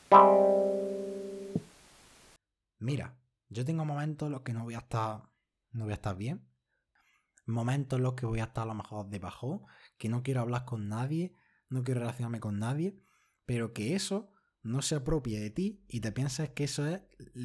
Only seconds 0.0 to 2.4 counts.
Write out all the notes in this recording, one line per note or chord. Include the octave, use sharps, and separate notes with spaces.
G3 G#3 C4 E5 G5